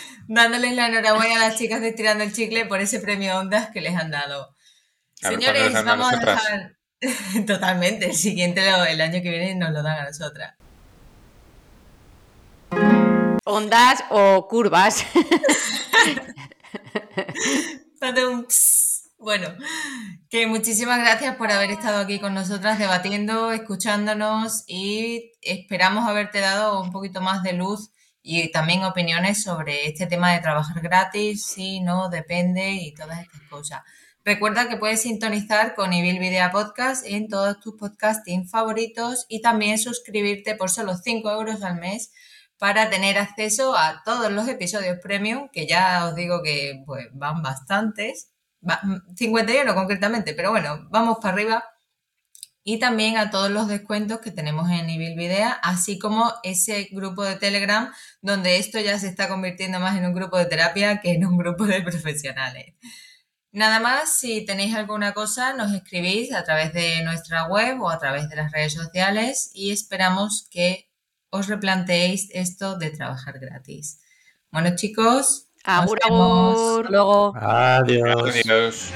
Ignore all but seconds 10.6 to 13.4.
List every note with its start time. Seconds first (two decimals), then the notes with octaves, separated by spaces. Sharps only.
12.71 F3
12.76 G#4
12.80 G#3
12.85 C#4
12.89 A#3